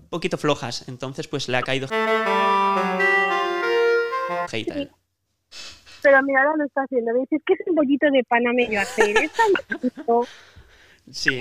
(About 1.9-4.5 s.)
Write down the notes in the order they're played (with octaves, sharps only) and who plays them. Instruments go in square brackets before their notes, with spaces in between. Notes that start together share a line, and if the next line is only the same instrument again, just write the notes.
[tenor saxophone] A3
A3
G3
F#3
G4
F4
A#4
C5
F3